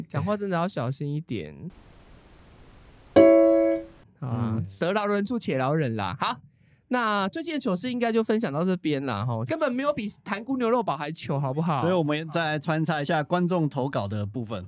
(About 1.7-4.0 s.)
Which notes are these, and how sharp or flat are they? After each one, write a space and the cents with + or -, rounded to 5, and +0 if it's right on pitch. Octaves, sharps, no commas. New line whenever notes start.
E4 +5 C#5 +0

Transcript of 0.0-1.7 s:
讲话真的要小心一点